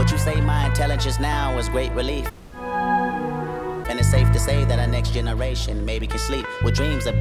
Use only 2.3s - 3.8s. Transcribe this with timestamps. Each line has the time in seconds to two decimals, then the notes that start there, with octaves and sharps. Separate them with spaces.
2.55 F#3 B3 G#5
3.11 D#3 B3
3.40 F#4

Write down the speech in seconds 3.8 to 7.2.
And it's safe to say that our next generation maybe can sleep with dreams of